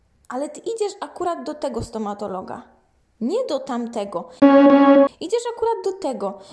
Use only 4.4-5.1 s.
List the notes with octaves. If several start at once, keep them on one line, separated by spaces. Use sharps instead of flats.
C#4
C#4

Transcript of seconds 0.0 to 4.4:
ale ty idziesz akurat do tego stomatologa, nie do tamtego.